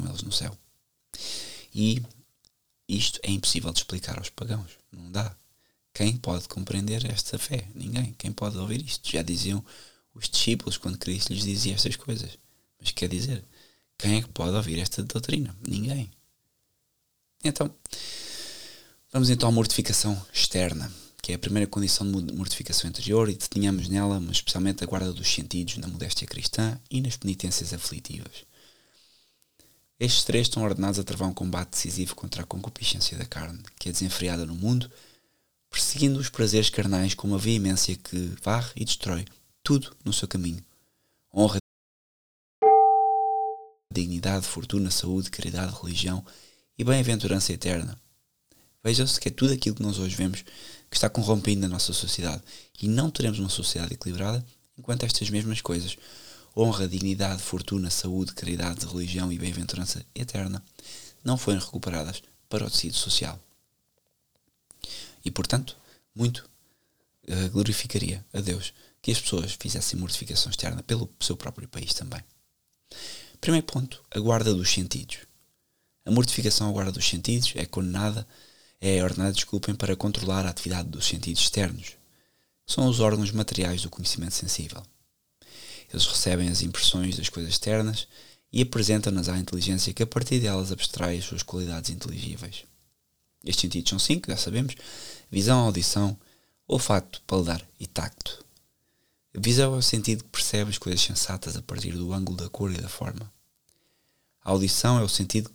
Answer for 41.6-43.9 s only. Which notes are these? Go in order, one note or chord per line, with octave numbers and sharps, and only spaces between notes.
A4 G5